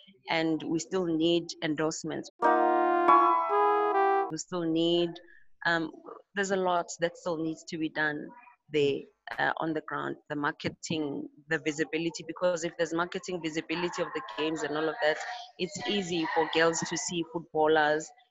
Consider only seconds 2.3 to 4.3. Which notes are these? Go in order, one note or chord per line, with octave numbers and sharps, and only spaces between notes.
A#3 D#4 F4 F#5
E4 G#5 C#6
G#4
G4